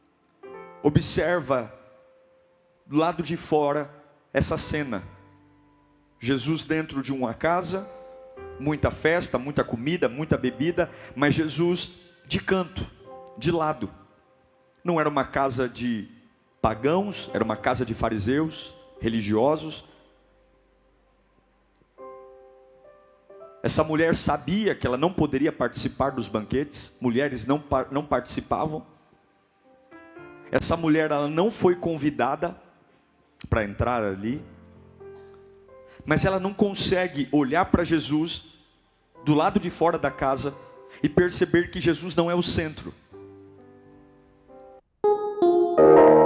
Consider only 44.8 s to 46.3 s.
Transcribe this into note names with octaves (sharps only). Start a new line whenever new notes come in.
G#4
F4
D#2 D#5
C5 E5 A#5